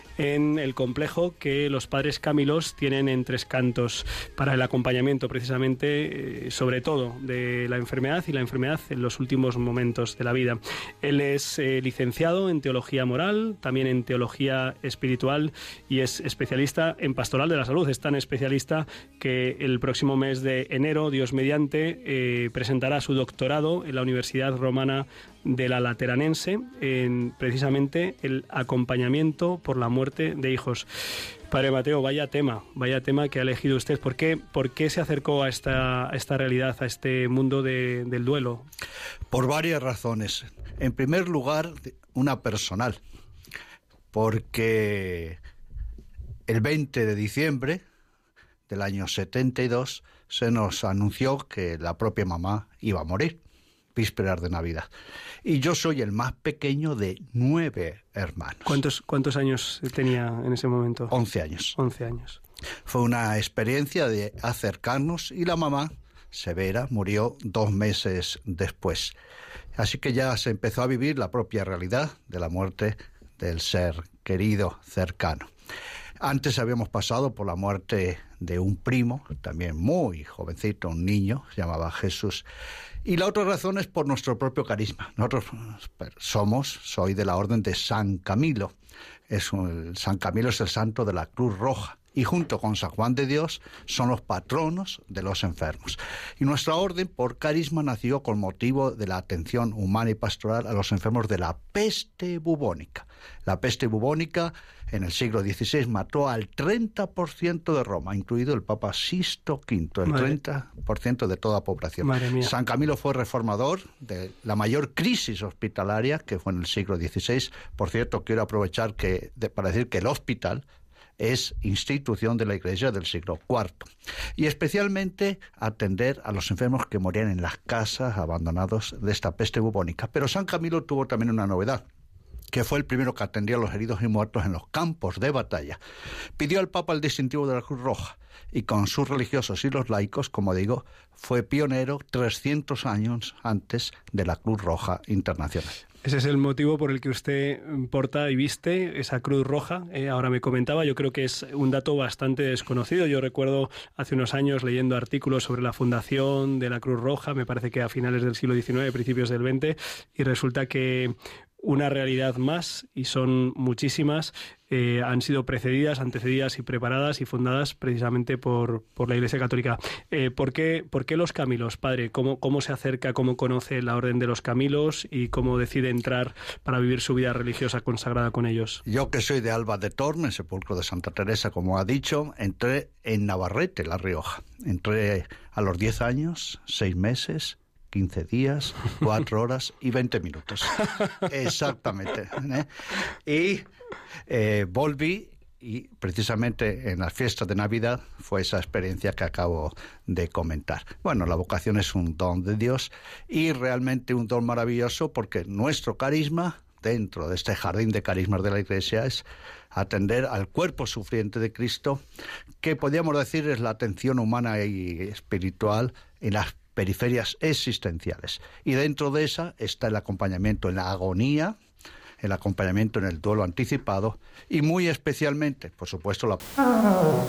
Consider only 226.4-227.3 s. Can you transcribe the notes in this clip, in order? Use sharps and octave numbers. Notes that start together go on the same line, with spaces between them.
C#4
B3
A3
G#3
F#3
D#3
B2